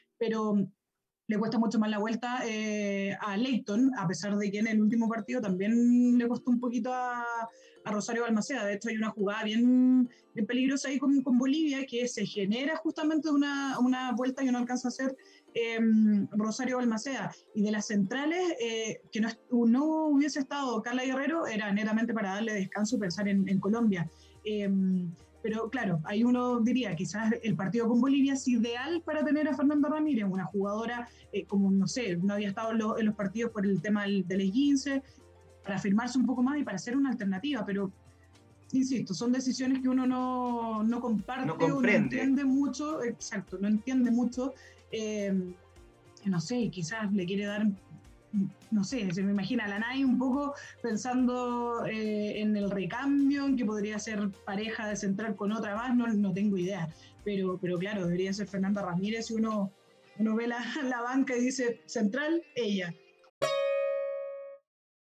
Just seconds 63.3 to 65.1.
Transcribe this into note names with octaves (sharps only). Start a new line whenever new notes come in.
C#5 D#5